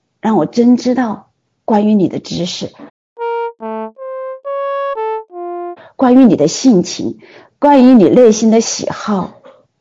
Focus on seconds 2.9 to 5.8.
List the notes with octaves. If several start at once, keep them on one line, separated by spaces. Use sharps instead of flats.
A#4
A3
C5
C#5
A4
F4